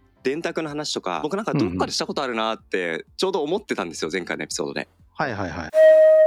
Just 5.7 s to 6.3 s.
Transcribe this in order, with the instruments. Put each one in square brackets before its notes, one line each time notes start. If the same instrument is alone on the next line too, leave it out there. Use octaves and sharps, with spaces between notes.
[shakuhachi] D#5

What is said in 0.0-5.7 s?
電卓の話とか、僕なんかどっかでしたことあるなって、ちょうど思ってたんですよ、前回のエピソードで。はいはいはい。